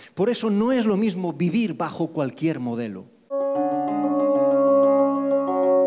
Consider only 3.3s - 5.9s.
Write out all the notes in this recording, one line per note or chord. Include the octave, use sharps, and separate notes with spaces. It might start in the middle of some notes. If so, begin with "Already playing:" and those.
Already playing: C#4
G#4
D3
D3
G#3
C#4
G#3
C#3
C#4
G#3
G#3
C#4
C#4
C#4
F#3
F#3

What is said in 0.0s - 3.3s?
Por eso no es lo mismo vivir bajo cualquier modelo.